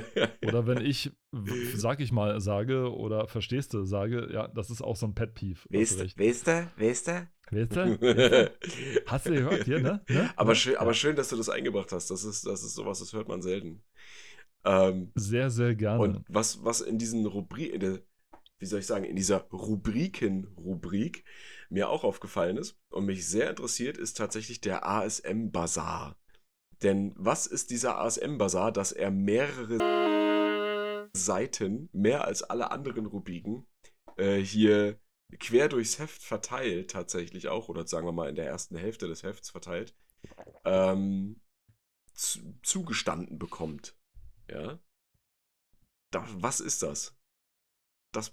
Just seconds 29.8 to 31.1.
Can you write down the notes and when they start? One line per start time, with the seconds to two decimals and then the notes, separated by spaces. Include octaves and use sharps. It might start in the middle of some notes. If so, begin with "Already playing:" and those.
Already playing: G#3 F4
30.06 D#4